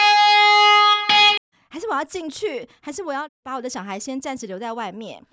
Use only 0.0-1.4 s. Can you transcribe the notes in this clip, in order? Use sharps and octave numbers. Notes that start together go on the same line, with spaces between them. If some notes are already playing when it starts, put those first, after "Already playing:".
Already playing: G#4
G#4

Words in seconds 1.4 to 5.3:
还是我要进去，还是我要把我的小孩先暂时留在外面？